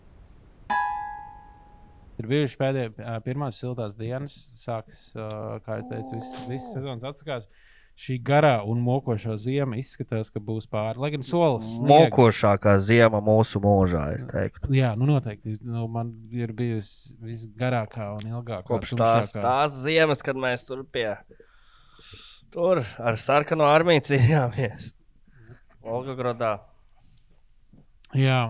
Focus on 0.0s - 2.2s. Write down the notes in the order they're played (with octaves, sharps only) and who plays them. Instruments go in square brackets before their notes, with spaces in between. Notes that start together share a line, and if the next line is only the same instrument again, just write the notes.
[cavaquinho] G#5 A5 B5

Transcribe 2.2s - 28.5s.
ir bijušas pēdējās, pirmās siltās dienas. Sākas, kā jau teicu, viss, viss sezonas atsakās. Šī garā un mokošā zima izskatās, ka būs pāri. Lai gan solis sniega- Mokošākā ziema mūsu mūžā, es teiktu. Jā, nu noteikti. Nu, man ir bijusi visgarākā un ilgākā. Kopš tās, tās ziemas, kad mēs tur pie tur ar sarkano armiju cīnījāmies. Olgagrodā. Jā,